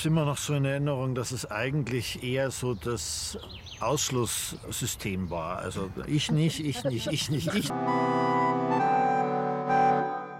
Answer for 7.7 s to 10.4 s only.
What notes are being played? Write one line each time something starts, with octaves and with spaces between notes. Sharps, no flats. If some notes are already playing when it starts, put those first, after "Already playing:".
Already playing: C3 E3 B3
B5
A5
D3 F#3 B3 G5
G5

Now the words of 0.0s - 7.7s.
es immer noch so in Erinnerung, dass es eigentlich eher so das Ausschlusssystem war. Also ich nicht, ich nicht, ich nicht, ich